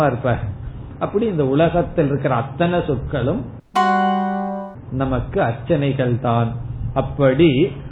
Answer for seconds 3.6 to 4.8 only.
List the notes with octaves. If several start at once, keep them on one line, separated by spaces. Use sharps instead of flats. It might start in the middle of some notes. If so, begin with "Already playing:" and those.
G3 F#4 F#5 C6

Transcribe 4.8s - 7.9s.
நமக்கு அர்ச்சனைகள் தான் அப்படி